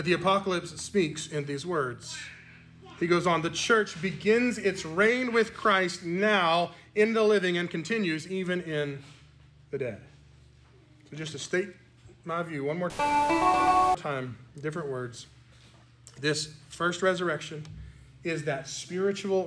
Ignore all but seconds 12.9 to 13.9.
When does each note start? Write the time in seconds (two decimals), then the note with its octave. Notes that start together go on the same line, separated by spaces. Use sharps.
12.99 D4
13.29 E4
13.41 F#4
13.54 D4
13.67 F#4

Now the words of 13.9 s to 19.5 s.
time, different words. This first resurrection is that spiritual